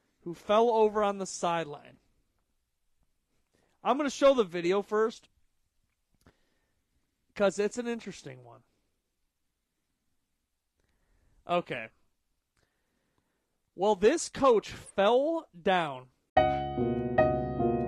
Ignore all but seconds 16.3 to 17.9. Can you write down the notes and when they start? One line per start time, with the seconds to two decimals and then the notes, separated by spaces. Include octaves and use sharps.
16.36 C#2 D#5 F#5
16.77 B2 A#3 F4
17.18 C#2 D#5 F#5
17.59 B2 A#3 F4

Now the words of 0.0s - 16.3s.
who fell over on the sideline. I'm going to show the video first because it's an interesting one. Okay. Well, this coach fell down